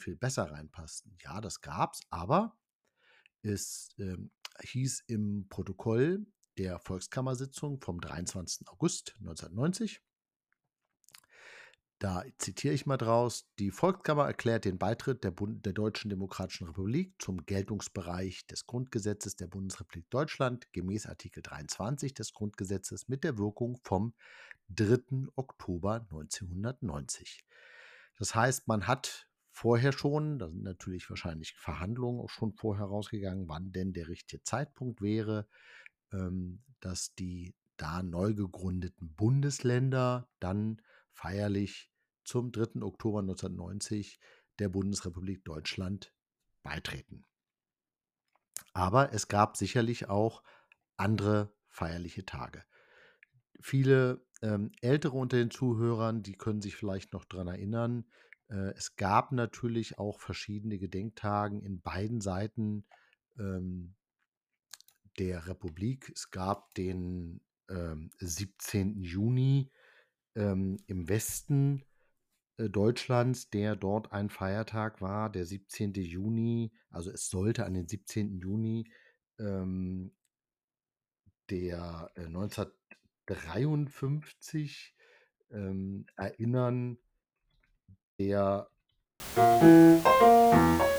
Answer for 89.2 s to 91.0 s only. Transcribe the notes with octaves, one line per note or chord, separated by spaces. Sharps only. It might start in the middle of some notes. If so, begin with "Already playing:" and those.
A#2
E3
C5
A#3
E2
C#5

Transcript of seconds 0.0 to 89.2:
viel besser reinpassten. Ja, das gab's, aber es ähm, hieß im Protokoll der Volkskammersitzung vom 23. August 1990, da zitiere ich mal draus, die Volkskammer erklärt den Beitritt der, Bund der Deutschen Demokratischen Republik zum Geltungsbereich des Grundgesetzes der Bundesrepublik Deutschland gemäß Artikel 23 des Grundgesetzes mit der Wirkung vom 3. Oktober 1990. Das heißt, man hat vorher schon, da sind natürlich wahrscheinlich Verhandlungen auch schon vorher rausgegangen, wann denn der richtige Zeitpunkt wäre, ähm, dass die da neu gegründeten Bundesländer dann feierlich zum 3. Oktober 1990 der Bundesrepublik Deutschland beitreten. Aber es gab sicherlich auch andere feierliche Tage. Viele ähm, Ältere unter den Zuhörern, die können sich vielleicht noch daran erinnern, äh, es gab natürlich auch verschiedene Gedenktagen in beiden Seiten ähm, der Republik. Es gab den ähm, 17. Juni ähm, im Westen äh, Deutschlands, der dort ein Feiertag war, der 17. Juni, also es sollte an den 17. Juni ähm, der äh, 1953 ähm, erinnern, der